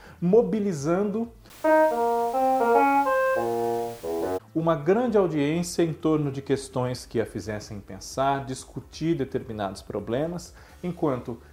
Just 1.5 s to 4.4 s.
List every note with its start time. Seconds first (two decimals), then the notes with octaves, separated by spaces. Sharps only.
1.64 D#4
1.91 A#3
2.34 C4
2.60 A#3
2.75 C#4
3.06 C5
3.36 A#2
4.03 E2
4.22 F#2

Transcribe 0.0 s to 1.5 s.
mobilizando